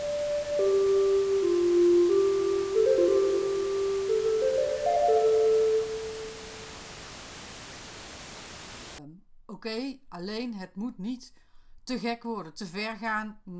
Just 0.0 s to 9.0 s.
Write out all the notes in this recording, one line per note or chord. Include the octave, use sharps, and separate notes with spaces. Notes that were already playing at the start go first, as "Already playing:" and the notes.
Already playing: D5
D5
G4
F4
G4
A4
C5
F4
G4
A4
A4
C5
D5
D5
F5
D5
A4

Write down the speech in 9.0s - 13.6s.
oké, alleen het moet niet te gek worden, te ver gaan.